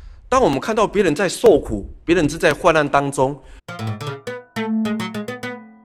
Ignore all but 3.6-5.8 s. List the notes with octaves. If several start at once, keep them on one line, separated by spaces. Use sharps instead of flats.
F3
A2
G#2
D3
C#3
B3
A3
G#3
F#3
G#3
B3
B3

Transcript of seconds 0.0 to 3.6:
当我们看到别人在受苦，别人是在患难当中，